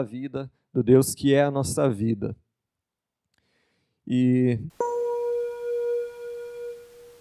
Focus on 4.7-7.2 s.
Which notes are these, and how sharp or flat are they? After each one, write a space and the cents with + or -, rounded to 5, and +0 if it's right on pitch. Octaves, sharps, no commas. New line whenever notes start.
A#4 +45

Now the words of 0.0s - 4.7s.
a vida, do Deus que é a nossa vida. E